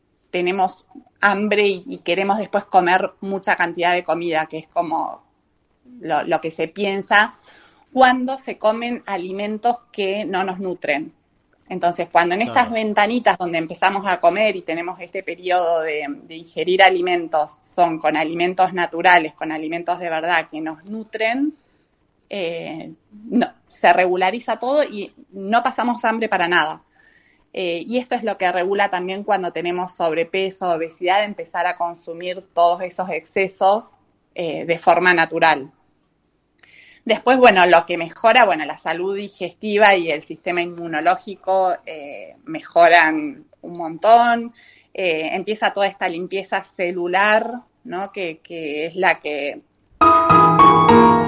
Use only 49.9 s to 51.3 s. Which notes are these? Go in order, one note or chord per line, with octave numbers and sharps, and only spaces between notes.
E4 D#6
E3 D#6
E3 C#6
A#3 A#5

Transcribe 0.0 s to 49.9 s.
tenemos hambre y, queremos después comer mucha cantidad de comida, que es como lo que se piensa cuando se comen alimentos que no nos nutren. Entonces, cuando en estas ventanitas donde empezamos a comer y tenemos este periodo de, ingerir alimentos, son con alimentos naturales, con alimentos de verdad que nos nutren, eh, no, se regulariza todo y no pasamos hambre para nada. Eh, y esto es lo que regula también cuando tenemos sobrepeso, obesidad, empezar a consumir todos esos excesos eh, de forma natural. Después, bueno, lo que mejora, bueno, la salud digestiva y el sistema inmunológico eh, mejoran un montón. empieza toda esta limpieza celular, ¿no? Que, que, es la que